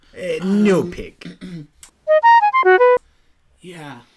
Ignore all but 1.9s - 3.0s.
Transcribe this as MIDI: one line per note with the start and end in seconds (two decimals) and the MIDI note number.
2.08 2.18 75
2.23 2.38 82
2.41 2.49 80
2.53 2.62 84
2.64 2.78 66
2.79 2.94 71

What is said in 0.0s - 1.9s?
Eh, no pick.